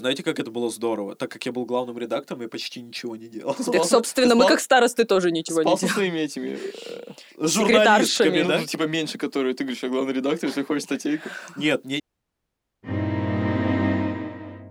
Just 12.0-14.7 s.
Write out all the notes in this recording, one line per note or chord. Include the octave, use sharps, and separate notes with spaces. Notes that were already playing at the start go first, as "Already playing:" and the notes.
G2 A#2 A#3 C4 D#4 E4